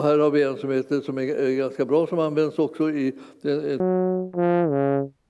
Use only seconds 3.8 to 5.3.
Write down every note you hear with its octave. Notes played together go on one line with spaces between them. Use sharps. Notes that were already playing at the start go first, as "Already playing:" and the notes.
Already playing: F#3
F3
C#3